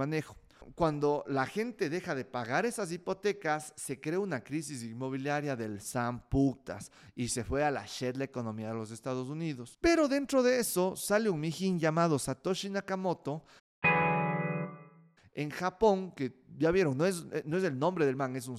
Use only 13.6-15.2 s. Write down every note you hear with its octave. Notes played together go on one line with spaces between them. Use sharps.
D3 E3 F#3 G#4 B4 G#5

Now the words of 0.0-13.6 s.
manejo. Cuando la gente deja de pagar esas hipotecas, se crea una crisis inmobiliaria del San Putas y se fue a la shit la economía de los Estados Unidos. Pero dentro de eso sale un mijín llamado Satoshi Nakamoto